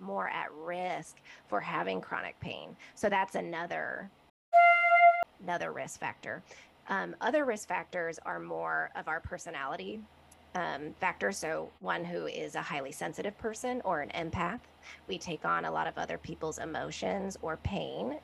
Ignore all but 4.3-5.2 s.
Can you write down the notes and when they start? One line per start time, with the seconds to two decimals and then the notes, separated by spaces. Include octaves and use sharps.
4.53 F5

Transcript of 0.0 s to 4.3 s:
more at risk for having chronic pain. So that's another